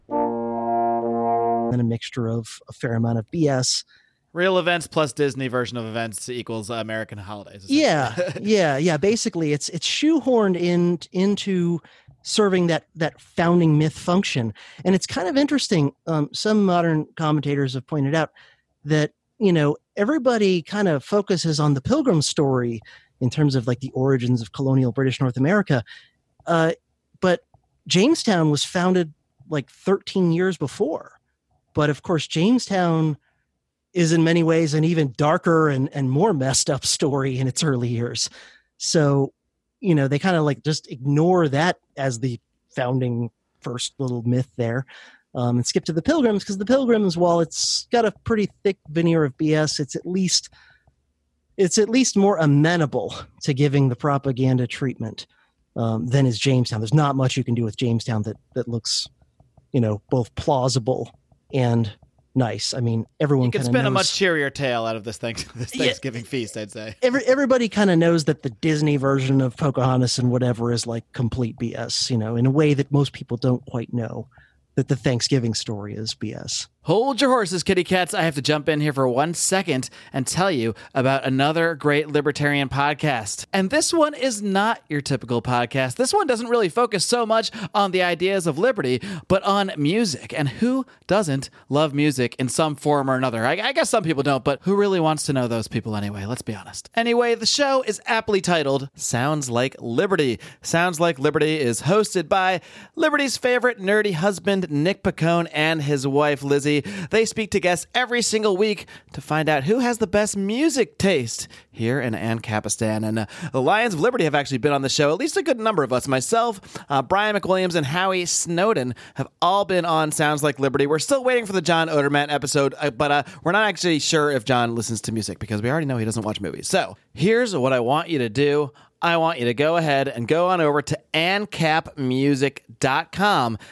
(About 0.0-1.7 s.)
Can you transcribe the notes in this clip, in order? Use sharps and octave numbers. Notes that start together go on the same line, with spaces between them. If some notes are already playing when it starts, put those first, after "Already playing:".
A#2 A#3 D4
F4
A#2 A#3